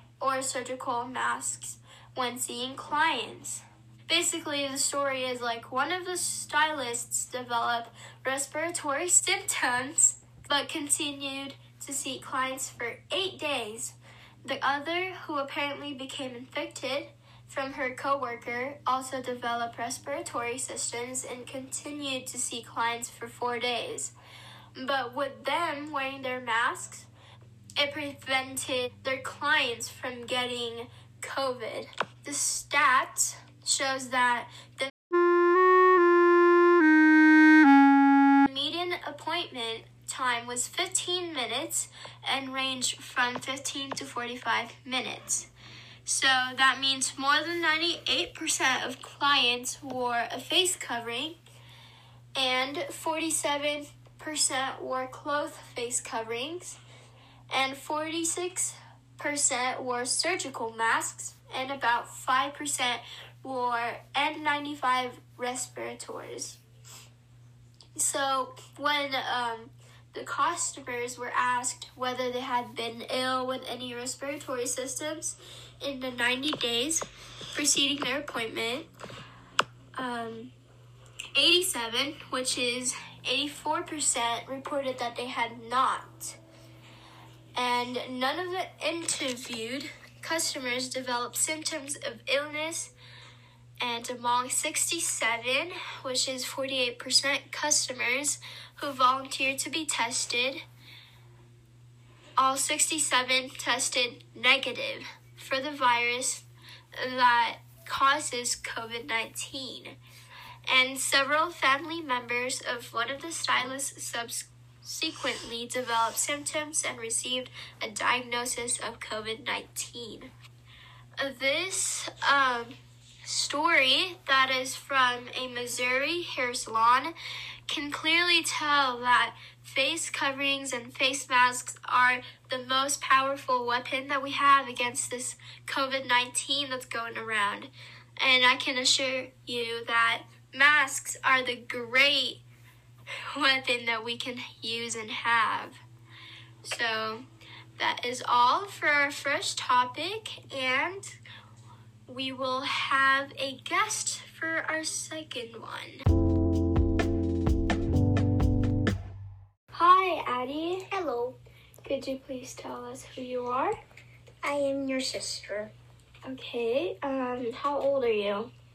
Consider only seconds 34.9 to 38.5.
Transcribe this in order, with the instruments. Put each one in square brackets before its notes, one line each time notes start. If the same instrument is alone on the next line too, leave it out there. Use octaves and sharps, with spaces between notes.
[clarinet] F4
F#4
F4
D#4
C#4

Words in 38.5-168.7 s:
median appointment time was 15 minutes and ranged from 15 to 45 minutes. So that means more than 98% of clients wore a face covering and 47% wore cloth face coverings and 46% wore surgical masks and about 5% wore N95 respirators. So when um, the customers were asked whether they had been ill with any respiratory systems, in the 90 days preceding their appointment. Um, 87, which is 84%, reported that they had not. And none of the interviewed customers developed symptoms of illness. And among 67, which is 48% customers who volunteered to be tested, all 67 tested negative for the virus that causes COVID 19. And several family members of one of the stylists subsequently developed symptoms and received a diagnosis of COVID 19. This um, story that is from a Missouri hair salon can clearly tell that face coverings and face masks are the most powerful weapon that we have against this COVID 19 that's going around. And I can assure you that masks are the great weapon that we can use and have. So that is all for our first topic, and we will have a guest for our second one. Hi, Adi. Hello, Could you please tell us who you are? I am your sister. Okay, um, how old are you?